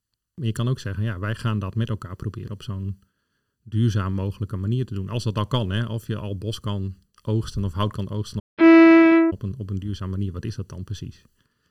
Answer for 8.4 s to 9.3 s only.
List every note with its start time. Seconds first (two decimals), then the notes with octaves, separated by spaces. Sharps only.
8.60 E4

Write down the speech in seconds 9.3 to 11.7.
op een, op een duurzame manier, wat is dat dan precies?